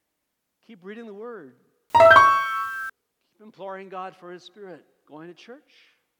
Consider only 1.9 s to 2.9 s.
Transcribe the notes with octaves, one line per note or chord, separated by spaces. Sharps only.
A#5
E5
E6
G6
C#6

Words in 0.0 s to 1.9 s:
keep reading the Word,